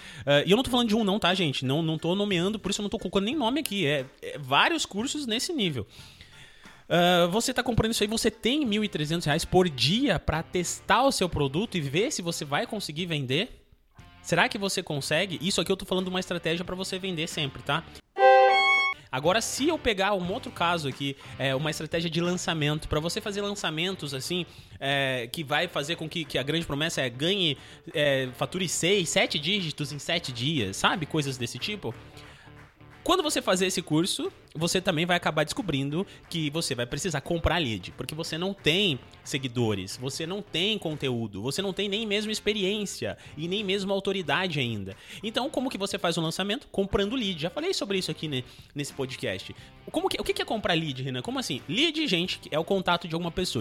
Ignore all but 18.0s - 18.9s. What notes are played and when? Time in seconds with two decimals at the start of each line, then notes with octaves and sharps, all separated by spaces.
18.18 G4 C5
18.49 C#6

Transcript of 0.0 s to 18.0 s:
Uh, e eu não estou falando de um não, tá, gente? Não, não tô nomeando, por isso eu não estou colocando nem nome aqui. É, é vários cursos nesse nível. Uh, você está comprando isso aí, você tem R$ 1.300 por dia para testar o seu produto e ver se você vai conseguir vender? Será que você consegue? Isso aqui eu tô falando de uma estratégia para você vender sempre, tá?